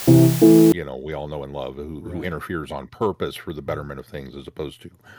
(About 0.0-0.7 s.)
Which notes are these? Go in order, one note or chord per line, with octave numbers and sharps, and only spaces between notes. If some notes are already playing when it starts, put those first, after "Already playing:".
C3 E3
E3 A3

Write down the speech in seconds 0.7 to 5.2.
you know we all know and love, who, who interferes on purpose for the betterment of things, as opposed to